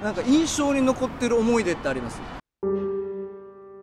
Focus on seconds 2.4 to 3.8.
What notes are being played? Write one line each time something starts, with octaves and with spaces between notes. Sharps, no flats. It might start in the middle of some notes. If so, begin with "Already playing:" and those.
G3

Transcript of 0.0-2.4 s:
なんか印象に残ってる思い出ってあります？